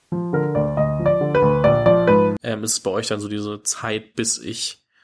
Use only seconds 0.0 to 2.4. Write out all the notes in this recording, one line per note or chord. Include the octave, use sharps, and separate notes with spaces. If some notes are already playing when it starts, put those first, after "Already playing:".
F3
D3 A#4
D2 D5
D2 D#5
F3
D5
D3
B4
D2
A#1 D5
F3 D5
G#2 B4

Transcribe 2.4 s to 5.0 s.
Ähm, ist es bei euch dann so diese Zeit, bis ich,